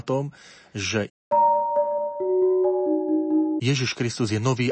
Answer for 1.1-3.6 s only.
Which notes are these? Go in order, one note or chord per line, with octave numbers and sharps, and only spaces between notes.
D5 A#5
D5
D5
D5
F#4
F#4
D5 G#5
D#4
D#4
D#4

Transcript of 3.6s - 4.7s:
Ježiš Kristus je nový